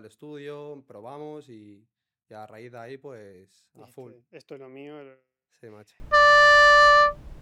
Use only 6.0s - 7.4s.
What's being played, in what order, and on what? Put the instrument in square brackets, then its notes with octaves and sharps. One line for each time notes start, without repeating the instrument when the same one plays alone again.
[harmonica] D5